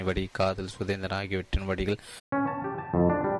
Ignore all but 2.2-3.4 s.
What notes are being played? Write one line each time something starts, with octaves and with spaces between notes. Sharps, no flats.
C#4
A5
G4
A5
F2
D4
G3